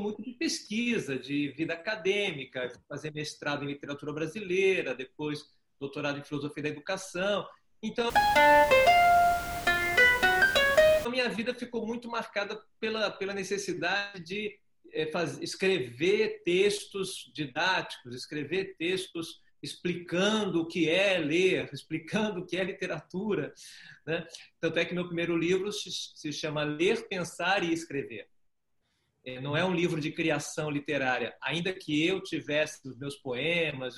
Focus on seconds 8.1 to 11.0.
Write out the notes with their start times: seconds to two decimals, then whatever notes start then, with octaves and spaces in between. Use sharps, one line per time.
8.15 G#5
8.36 D4
8.71 C5
8.87 F5
9.67 F4
9.97 B4
10.23 F#4
10.42 G6
10.55 C#5
10.77 D#5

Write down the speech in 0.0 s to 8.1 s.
muito de pesquisa de vida acadêmica fazer mestrado em literatura brasileira depois doutorado em filosofia da educação. Então